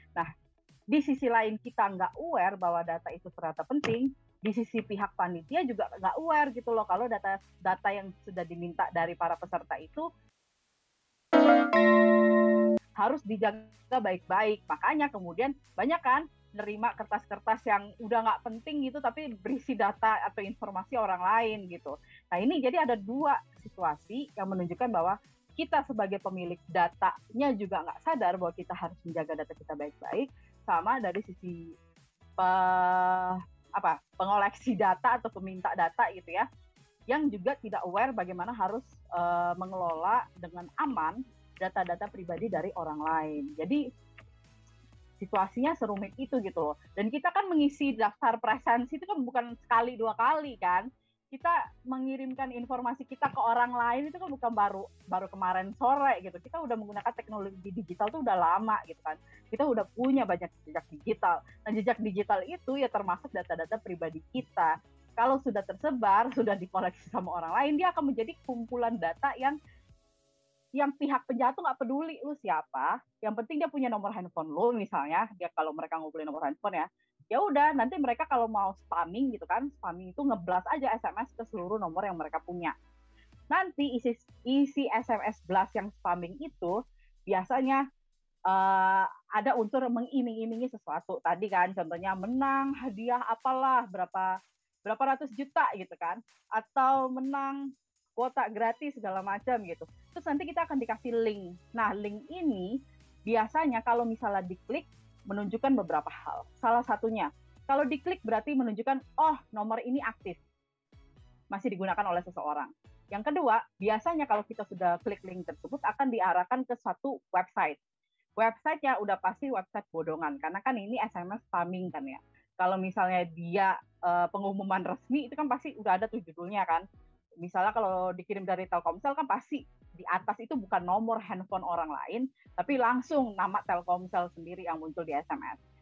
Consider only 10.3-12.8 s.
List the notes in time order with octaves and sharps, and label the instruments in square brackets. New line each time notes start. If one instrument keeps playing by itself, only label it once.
[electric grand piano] B3 C#4 D#4 [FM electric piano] B4 E5
[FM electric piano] D5 F5
[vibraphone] A3 F4 D5 [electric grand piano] E5 [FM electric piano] C6 A#6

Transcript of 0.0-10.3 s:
Nah, di sisi lain kita nggak aware bahwa data itu ternyata penting, di sisi pihak panitia juga nggak aware gitu loh kalau data data yang sudah diminta dari para peserta itu